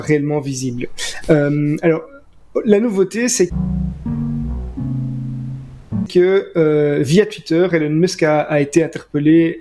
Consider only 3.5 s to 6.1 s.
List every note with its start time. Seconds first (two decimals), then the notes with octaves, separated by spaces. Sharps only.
3.51 C2 D#3 F#3
4.06 G1 F2 D3 A#3
4.42 B1
4.77 C3 A3 B3 C#4
5.92 A2 F#3 G3 A3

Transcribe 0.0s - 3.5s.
réellement visible. Euh, alors, la nouveauté, c'est